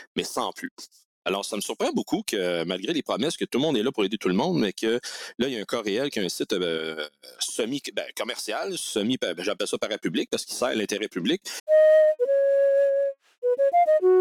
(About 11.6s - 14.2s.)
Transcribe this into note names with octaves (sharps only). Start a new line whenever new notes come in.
D#5
B4
C#5
B4
C#5
F5
D#5
F#4